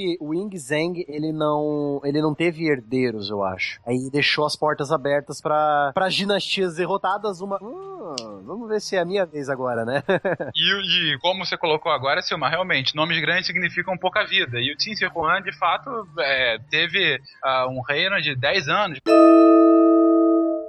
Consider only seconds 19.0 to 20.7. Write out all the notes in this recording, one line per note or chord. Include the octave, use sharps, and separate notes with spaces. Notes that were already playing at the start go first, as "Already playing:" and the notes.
E4 A4 D#5 E5 D#6